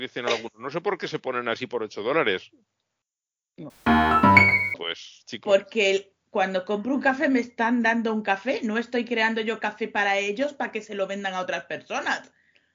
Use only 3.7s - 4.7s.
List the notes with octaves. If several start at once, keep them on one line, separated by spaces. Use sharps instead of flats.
D#2
E6
G2
C#7
C7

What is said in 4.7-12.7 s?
Pues, chicos, Porque cuando compro un café me están dando un café, no estoy creando yo café para ellos para que se lo vendan a otras personas.